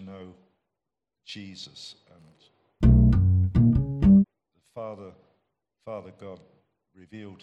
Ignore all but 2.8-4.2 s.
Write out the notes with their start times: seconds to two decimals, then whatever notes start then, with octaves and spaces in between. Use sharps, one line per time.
2.83 B1 A3
3.12 F#2
3.55 A#2 D#3
3.75 C#3
4.02 G2 G3